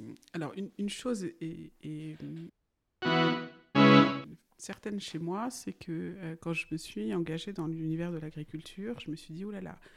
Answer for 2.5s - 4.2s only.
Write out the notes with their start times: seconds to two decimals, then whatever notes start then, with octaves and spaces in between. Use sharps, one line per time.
3.02 E3 B3 F#4
3.75 C#3 G#3 C#4 E4 B4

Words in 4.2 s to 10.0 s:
certaine chez moi, c'est que euh, quand je me suis engagée dans l'univers de l'agriculture, je me suis dit, oh là là,